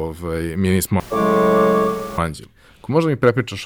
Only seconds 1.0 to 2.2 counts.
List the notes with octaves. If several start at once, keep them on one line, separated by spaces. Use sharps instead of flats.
A2 C#3 F#3 G#3 C#5 D6